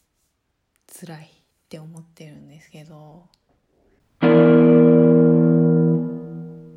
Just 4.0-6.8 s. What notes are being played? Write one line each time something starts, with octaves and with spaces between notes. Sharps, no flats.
E3 B3 E4 A#4 D5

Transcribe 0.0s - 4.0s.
辛いって思ってるんですけど。